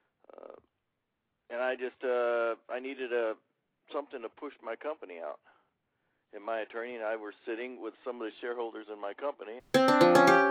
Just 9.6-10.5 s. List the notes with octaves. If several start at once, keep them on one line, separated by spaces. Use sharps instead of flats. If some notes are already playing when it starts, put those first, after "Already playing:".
C4
D4
F3
C#4
G4